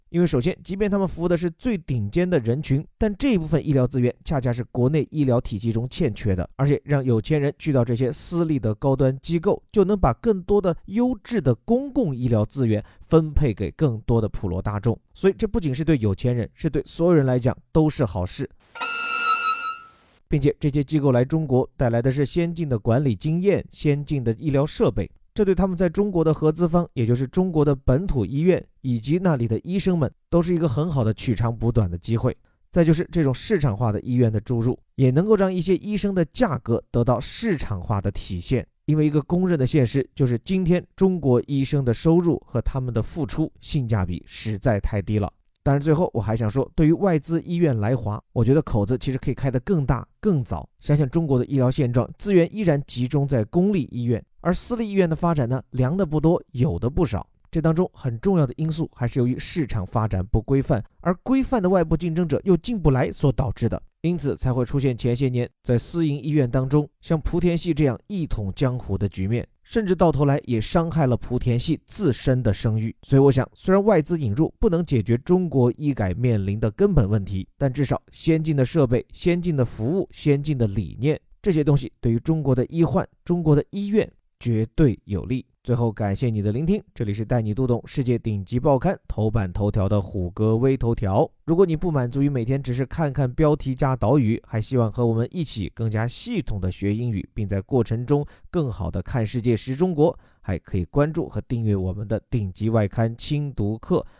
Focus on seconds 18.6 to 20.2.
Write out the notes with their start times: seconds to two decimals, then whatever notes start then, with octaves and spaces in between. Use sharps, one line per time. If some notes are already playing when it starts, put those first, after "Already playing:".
18.78 E6 F6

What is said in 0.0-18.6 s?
因为首先，即便他们服务的是最顶尖的人群，但这一部分医疗资源恰恰是国内医疗体系中欠缺的。而且，让有钱人去到这些私立的高端机构，就能把更多的优质的公共医疗资源分配给更多的普罗大众。所以，这不仅是对有钱人，是对所有人来讲都是好事。